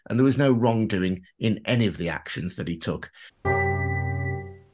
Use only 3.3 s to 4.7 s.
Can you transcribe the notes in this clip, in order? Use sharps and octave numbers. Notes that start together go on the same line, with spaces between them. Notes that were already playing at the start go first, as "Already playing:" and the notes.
F#2 C3 G4 B6